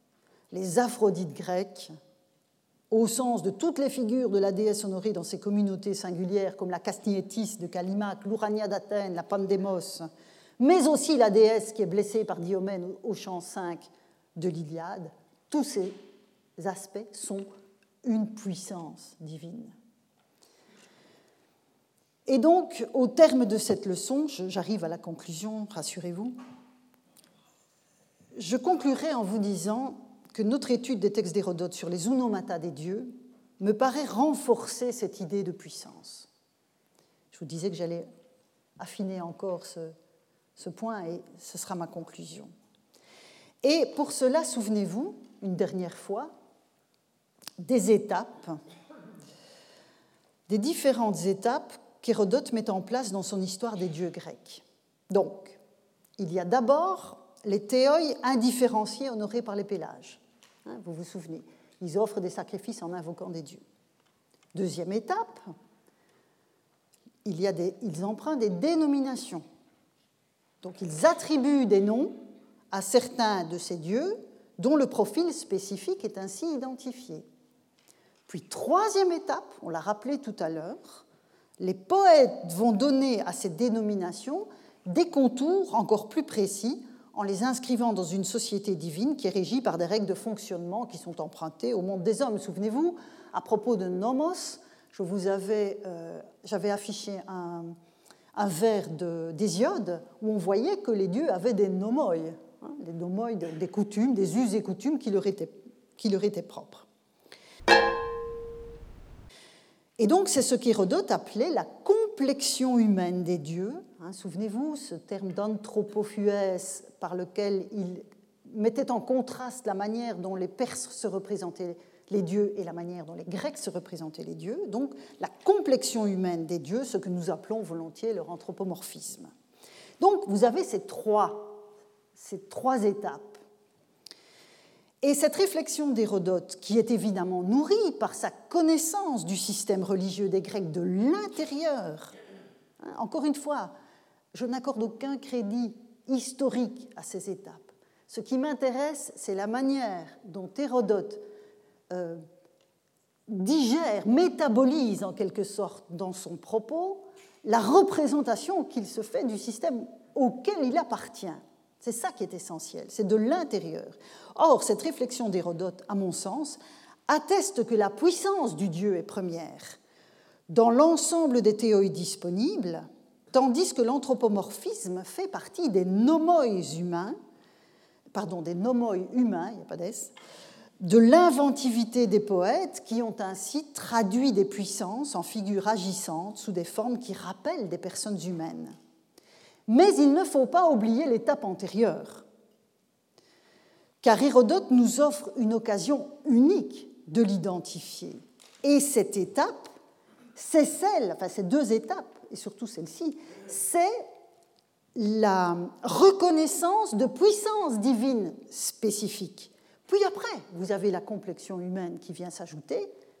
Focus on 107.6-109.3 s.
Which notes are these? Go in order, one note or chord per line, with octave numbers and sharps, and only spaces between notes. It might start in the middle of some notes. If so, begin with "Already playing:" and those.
A#4 C5 G#5 A5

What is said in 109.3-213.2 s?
Et donc, c'est ce qu'Hérodote appelait la complexion humaine des dieux. Hein, souvenez-vous, ce terme d'anthropophuès par lequel il mettait en contraste la manière dont les Perses se représentaient les dieux et la manière dont les Grecs se représentaient les dieux. Donc, la complexion humaine des dieux, ce que nous appelons volontiers leur anthropomorphisme. Donc, vous avez ces trois, ces trois étapes et cette réflexion d'Hérodote, qui est évidemment nourrie par sa connaissance du système religieux des Grecs de l'intérieur, hein, encore une fois, je n'accorde aucun crédit historique à ces étapes. Ce qui m'intéresse, c'est la manière dont Hérodote euh, digère, métabolise en quelque sorte dans son propos la représentation qu'il se fait du système auquel il appartient. C'est ça qui est essentiel, c'est de l'intérieur. Or, cette réflexion d'Hérodote, à mon sens, atteste que la puissance du Dieu est première dans l'ensemble des théories disponibles, tandis que l'anthropomorphisme fait partie des nomoi humains, pardon, des nomoi humains, il n'y a pas d'ess, de l'inventivité des poètes qui ont ainsi traduit des puissances en figures agissantes sous des formes qui rappellent des personnes humaines. Mais il ne faut pas oublier l'étape antérieure, car Hérodote nous offre une occasion unique de l'identifier. Et cette étape, c'est celle, enfin ces deux étapes, et surtout celle-ci, c'est la reconnaissance de puissance divine spécifique. Puis après, vous avez la complexion humaine qui vient s'ajouter